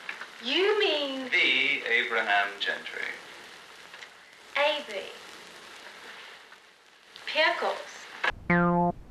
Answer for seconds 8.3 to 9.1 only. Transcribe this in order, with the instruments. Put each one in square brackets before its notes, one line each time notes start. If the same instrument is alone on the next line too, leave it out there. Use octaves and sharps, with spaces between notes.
[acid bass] F3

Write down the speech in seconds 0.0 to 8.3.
You mean The Abraham Gentry. A.B. Pickles.